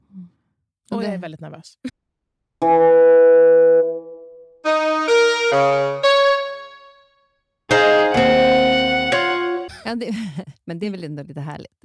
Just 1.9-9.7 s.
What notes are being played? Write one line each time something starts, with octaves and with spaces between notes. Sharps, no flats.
E3
D#4
A#4
C#3
C#5
D#4 G#4 C5 F5
D#2 C4 F#5
F4 C#5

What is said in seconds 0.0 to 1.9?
Mm. Och det- jag är väldigt nervös.